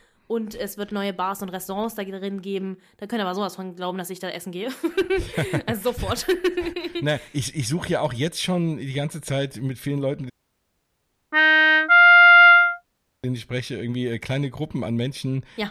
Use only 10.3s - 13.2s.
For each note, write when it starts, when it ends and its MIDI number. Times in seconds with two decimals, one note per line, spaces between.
11.34 11.81 63
11.90 12.72 77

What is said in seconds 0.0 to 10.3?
Und es wird neue Bars und Restaurants da drin geben. Da könnt ihr aber sowas von glauben, dass ich da essen gehe. also sofort. Na, ich, ich suche ja auch jetzt schon die ganze Zeit mit vielen Leuten, mit